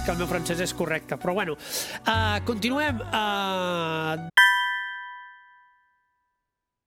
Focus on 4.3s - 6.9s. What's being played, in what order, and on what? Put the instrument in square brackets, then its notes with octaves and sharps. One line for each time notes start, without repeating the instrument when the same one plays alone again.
[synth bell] B5 G6 A6 B6 G7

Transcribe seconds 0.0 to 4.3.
que el meu francès és correcte. Però bueno, eh, continuem eh,